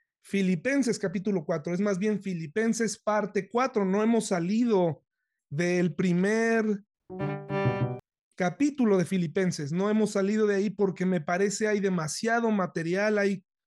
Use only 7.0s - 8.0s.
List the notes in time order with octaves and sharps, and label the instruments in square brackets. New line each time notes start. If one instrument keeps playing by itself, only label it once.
[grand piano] F#3
[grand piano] D3 [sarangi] G3
[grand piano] D3 [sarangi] G3
[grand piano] B2
B2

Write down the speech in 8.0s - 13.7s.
capítulo de Filipenses, no hemos salido de ahí porque me parece hay demasiado material, hay